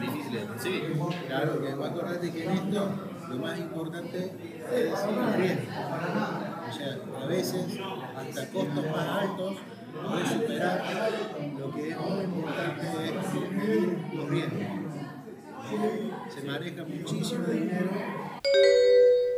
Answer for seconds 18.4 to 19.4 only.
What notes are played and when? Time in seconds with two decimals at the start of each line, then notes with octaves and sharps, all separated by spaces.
18.45 C#5
18.54 G4
18.63 B4